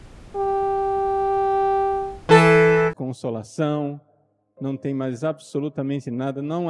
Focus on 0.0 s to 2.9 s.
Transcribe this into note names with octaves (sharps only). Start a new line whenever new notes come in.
G4
E3 A4